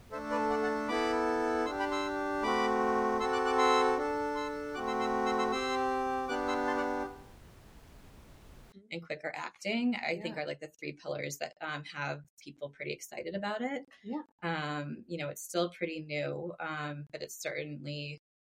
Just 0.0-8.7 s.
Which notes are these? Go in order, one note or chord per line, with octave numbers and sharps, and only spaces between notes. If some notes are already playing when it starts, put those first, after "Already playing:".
A3 D4 A4 C5 E5
B4 D5
D5 F#5
F#5 A5
B3 E4 A4 B5 D6
D4 G4 C6 E6
G5 B5
C6 E6
A3 C4 F#4 B5 D6
C4 F#4 A4 C6 E6
D6 F#6
D6 F#6
C6 E6
D4 A4
C6 E6
A3 C4 F#4 D6 F#6
C6 E6
C6 E6
C6 E6
C6 E6
C4 G4 C6 E6
B3 D4 G4 D6 F#6
C6 E6
A5 C6
D5 F#5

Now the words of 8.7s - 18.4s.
and quicker acting, I think are like the three pillars that um, have people pretty excited about it. Yeah. Um, you know, it's still pretty new, um, but it's certainly,